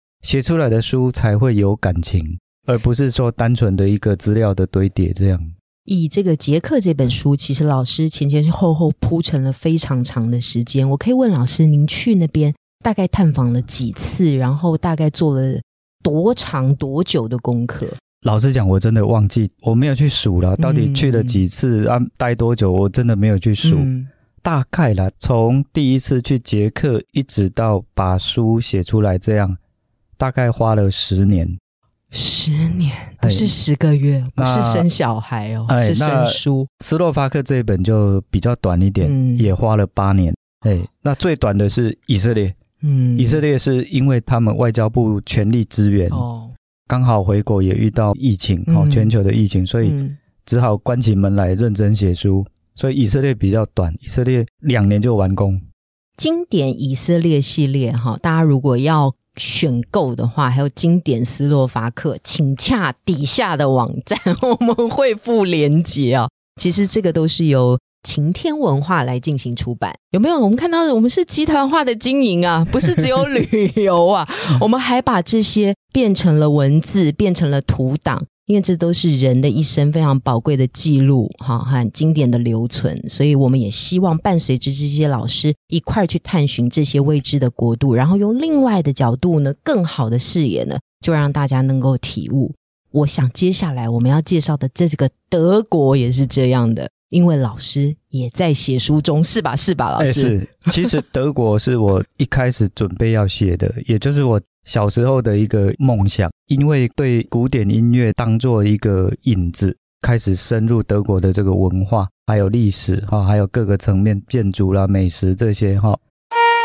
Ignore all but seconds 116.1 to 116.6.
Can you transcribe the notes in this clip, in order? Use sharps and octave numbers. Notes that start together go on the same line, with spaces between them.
A#4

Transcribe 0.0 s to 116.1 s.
写出来的书才会有感情，而不是说单纯的一个资料的堆叠这样。以这个捷克这本书，其实老师前前后后铺陈了非常长的时间。我可以问老师，您去那边大概探访了几次？然后大概做了多长多久的功课？老实讲，我真的忘记，我没有去数了，到底去了几次啊？待多久？我真的没有去数。大概啦，从第一次去捷克一直到把书写出来，这样大概花了十年。十年不是十个月，不是生小孩哦，是生书。斯洛伐克这一本就比较短一点，也花了八年。哎，那最短的是以色列。嗯，以色列是因为他们外交部全力支援哦，刚好回国也遇到疫情哦，全球的疫情，所以只好关起门来认真写书。所以以色列比较短，以色列两年就完工。经典以色列系列哈，大家如果要选购的话，还有经典斯洛伐克，请洽底下的网站， 我们会附连接啊。其实这个都是由晴天文化来进行出版，有没有？我们看到我们是集团化的经营啊， 不是只有旅游啊，我们还把这些变成了文字，变成了图档。因为这都是人的一生非常宝贵的记录，哈，很经典的留存，所以我们也希望伴随着这些老师一块去探寻这些未知的国度，然后用另外的角度呢，更好的视野呢，就让大家能够体悟。我想接下来我们要介绍的这个德国也是这样的，因为老师也在写书中，是吧？是吧？老师，是。其实德国是我一开始准备要写的，也就是我。小时候的一个梦想，因为对古典音乐当做一个引子，开始深入德国的这个文化，还有历史哈，还有各个层面建筑啦、美食这些哈。